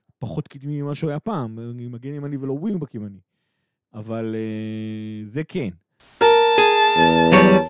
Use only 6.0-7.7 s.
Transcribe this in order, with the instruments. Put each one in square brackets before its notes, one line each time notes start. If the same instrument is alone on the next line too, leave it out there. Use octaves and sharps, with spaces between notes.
[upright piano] A#4 [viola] A5
[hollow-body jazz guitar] G#4
[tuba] E2
[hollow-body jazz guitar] F#3 G3 C#5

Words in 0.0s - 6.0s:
פחות קדמי ממה שהוא היה פעם, מגן ימני ולא ווינגבק ימני. אבל אה, זה כן.